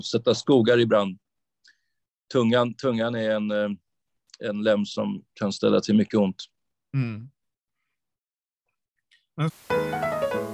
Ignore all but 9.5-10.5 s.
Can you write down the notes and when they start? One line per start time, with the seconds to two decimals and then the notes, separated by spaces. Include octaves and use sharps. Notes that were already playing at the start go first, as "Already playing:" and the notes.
9.70 D#2 D#3 G#3 B4
9.93 F#5
10.02 E5
10.12 D#5
10.22 C#5
10.31 B4
10.34 A2 G#3